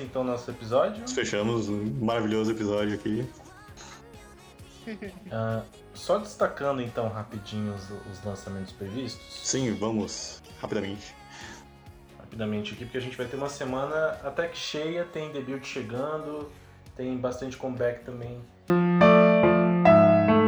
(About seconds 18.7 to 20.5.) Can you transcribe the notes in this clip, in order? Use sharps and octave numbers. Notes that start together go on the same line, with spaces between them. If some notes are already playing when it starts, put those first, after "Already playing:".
Already playing: F3
A3 D5
F3
G#2 E5
A3